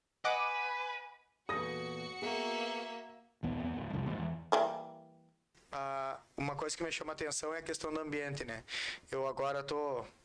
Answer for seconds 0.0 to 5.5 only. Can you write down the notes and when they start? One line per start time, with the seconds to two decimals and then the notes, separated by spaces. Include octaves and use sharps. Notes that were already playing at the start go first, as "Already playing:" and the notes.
0.24 B4 D#5 F#5 G#5 D6
1.49 E2 A#2 F#4 A4 D#6 A#6 C#7
2.22 A#3 B3 G#4 E5
3.43 A#1 D#2 B3
3.63 E2 B3
3.77 D1
3.93 C2 F2
4.06 D#2 G#2
4.18 E2
4.52 E3 G3 A#3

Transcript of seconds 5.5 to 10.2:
ah, uma coisa que me chama a atenção é a questão do ambiente, né? Eu agora tô